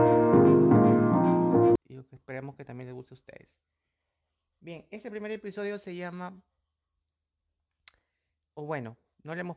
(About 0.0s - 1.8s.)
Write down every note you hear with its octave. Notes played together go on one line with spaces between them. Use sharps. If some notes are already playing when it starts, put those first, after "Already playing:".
Already playing: A#2 A#3 D#4
C3 D#3 G#3 F4
A#2 G#3 D#4
F3 C4 D#4
A#2 A#3 F4